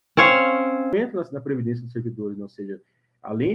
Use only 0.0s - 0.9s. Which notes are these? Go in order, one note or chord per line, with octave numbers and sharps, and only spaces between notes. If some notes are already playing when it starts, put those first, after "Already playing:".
C4 C#4 C#5 F5